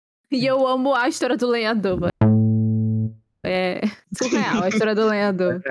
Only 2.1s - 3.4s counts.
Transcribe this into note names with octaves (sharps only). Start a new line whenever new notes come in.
A2